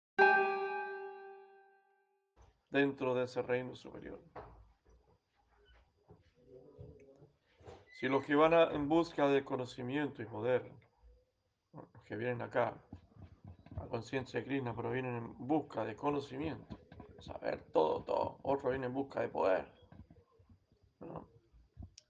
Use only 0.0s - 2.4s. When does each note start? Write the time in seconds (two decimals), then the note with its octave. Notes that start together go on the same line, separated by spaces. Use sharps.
0.18 G4 G#5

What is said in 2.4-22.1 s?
dentro de ese reino superior. Si los que van en busca de conocimiento y poder, los que vienen acá, conciencia de Krishna, pero vienen en busca de conocimiento, saber todo, todo. Otros vienen en busca de poder.